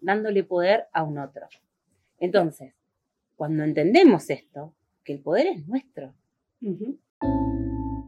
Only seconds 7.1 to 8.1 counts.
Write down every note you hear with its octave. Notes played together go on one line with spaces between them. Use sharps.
A#1 A2 C4 C#4 E4 A5